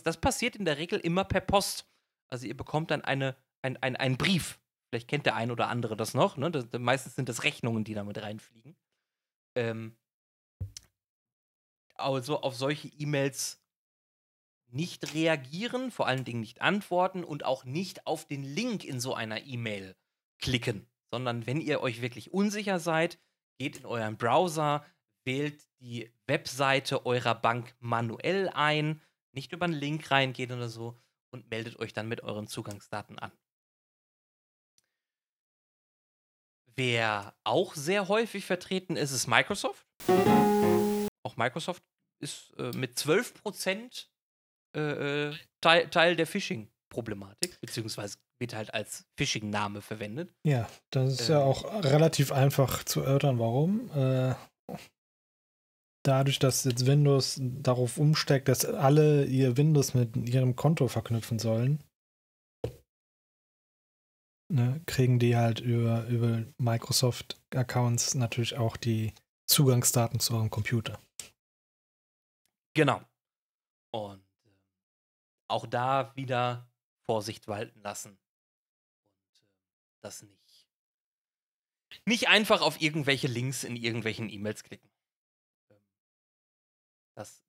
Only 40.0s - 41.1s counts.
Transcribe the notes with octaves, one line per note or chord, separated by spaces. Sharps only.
F#3 F#4
G3 G4
D#2 D3 F3 G#3 G#4
G#2 F3